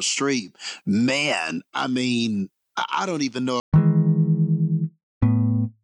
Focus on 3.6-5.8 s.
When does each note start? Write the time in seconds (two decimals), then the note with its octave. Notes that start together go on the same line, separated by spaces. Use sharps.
3.74 D#3 E3 G#3
5.22 A2 B3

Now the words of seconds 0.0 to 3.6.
Streep, man, I mean, I don't even know